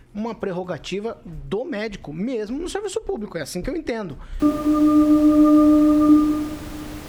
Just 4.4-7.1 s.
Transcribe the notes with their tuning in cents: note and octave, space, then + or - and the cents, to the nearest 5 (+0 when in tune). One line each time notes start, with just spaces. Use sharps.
D4 +45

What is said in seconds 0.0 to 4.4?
uma prerrogativa do médico, mesmo no serviço público. É assim que eu entendo.